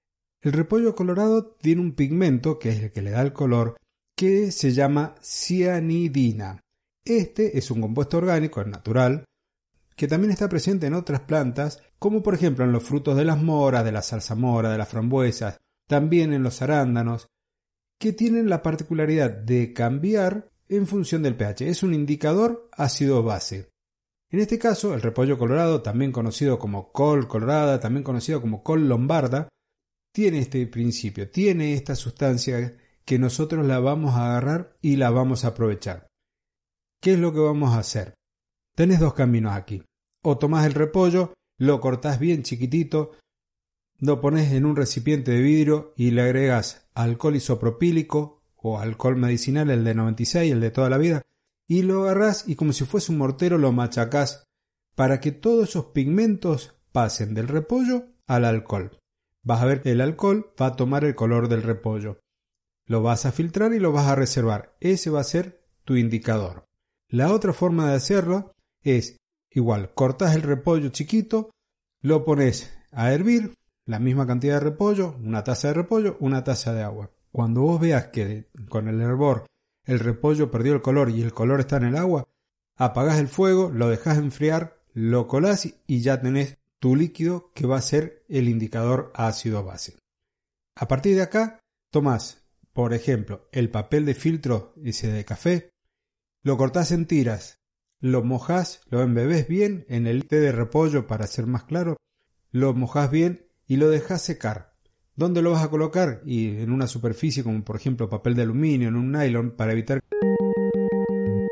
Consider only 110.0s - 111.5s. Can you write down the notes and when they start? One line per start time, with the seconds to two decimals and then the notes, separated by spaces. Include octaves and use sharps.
110.12 G#4
110.22 G3 A#4
110.40 G3
110.57 G3
110.74 G3
110.92 G3
111.09 G3
111.26 G#2